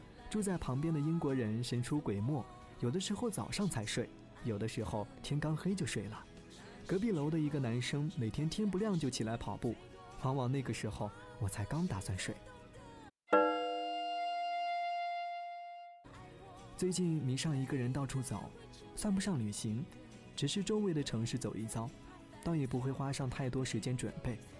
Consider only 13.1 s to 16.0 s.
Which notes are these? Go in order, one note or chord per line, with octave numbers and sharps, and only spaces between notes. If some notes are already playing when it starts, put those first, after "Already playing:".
D#4 B4 D5 F5